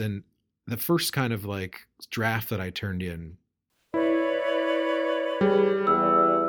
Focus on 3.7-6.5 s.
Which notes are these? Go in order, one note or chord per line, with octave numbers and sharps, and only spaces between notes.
E4 B4 C#5 D5
G3 G#4
E2 E6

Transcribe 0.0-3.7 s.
And the first kind of like draft that I turned in